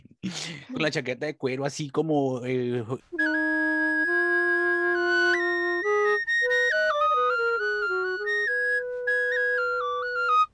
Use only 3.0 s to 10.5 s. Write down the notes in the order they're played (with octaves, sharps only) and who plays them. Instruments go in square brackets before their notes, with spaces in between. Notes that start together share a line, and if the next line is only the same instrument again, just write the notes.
[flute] F4
[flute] D#4 [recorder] G#6
[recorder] F#6
G#6
[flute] F4
[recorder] F#6
B6
A#6
[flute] G#4 [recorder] B6
[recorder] A#6
A#6
[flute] B4
[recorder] A#6
[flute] D#5 [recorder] F#6
[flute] D5 [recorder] D6
[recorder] D#6
[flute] D5
B4
[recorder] F6
[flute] A#4
[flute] G#4 [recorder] F#6
[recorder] F6
[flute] F#4
[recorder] F#6
[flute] G#4
[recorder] A#6
[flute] B4 [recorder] G#6
[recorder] G#6
A#6
G#6
F6
D6
F#6
F6
D#6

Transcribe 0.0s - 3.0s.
con la chaqueta de cuero, así como eh,